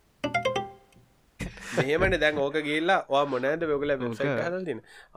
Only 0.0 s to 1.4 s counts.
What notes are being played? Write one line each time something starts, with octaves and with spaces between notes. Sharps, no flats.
D4
F5
C5
G4